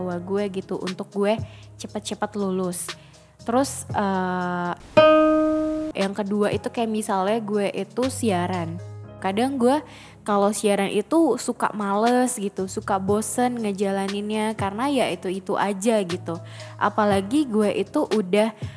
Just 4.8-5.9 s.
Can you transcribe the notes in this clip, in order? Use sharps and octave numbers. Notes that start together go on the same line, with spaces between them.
D#4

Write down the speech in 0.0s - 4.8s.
tua gue gitu untuk gue cepet-cepet lulus. Terus uh,